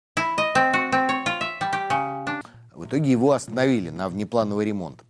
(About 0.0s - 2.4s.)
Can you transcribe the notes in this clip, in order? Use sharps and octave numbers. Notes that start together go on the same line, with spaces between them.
E4
D#5
C4
F#4
C4
C#5
F4
E5
G3
G4
C#3
D4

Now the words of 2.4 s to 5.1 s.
В итоге его остановили на внеплановый ремонт.